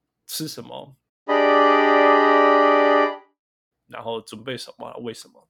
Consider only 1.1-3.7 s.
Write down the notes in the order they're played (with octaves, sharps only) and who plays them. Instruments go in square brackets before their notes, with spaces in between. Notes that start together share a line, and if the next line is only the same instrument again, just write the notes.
[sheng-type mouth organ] D4 G4 G#4 D5 D#5 B5